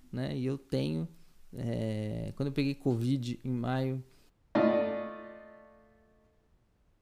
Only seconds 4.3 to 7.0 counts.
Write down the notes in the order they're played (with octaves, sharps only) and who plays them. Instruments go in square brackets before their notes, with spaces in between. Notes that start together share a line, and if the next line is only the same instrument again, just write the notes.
[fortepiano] A3 F4 D5 D#5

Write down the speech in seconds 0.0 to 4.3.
né? E eu tenho, é, quando eu peguei Covid em maio,